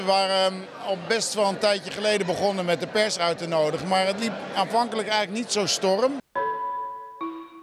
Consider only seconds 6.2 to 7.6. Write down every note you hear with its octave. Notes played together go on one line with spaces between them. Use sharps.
A4 C#5 B5
E4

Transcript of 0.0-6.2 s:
We waren ehm, al best wel een tijdje geleden begonnen met de pers uit te nodigen. Maar het liep aanvankelijk eigenlijk niet zo storm.